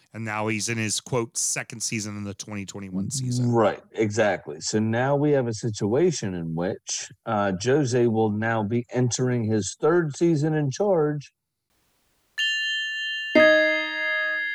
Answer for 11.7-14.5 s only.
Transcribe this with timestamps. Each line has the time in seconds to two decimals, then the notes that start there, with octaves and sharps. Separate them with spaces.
12.38 A6 F7 G7
13.35 D#4 G#6 C7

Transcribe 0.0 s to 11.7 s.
And now he's in his quote second season in the 2021 season. Right, exactly. So now we have a situation in which uh, Jose will now be entering his third season in charge